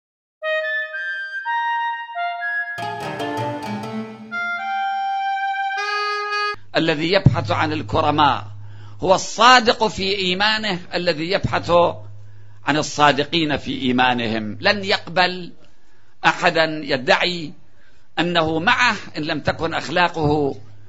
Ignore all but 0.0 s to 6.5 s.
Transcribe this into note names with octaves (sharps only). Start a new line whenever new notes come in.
D#5
A6
G6
A#5
F5
G#6
F3 G#4
C3 D#3 G3
D4 F4 A4
B2 D4
C3 G#3
A3
F5
G5
G#4
G#4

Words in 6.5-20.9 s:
الذي يبحث عن الكرماء. هو الصادق في إيمانه الذي يبحث عن الصادقين في إيمانهم. لن يقبل احدا يدعي أنه معه إن لم تكن أخلاقه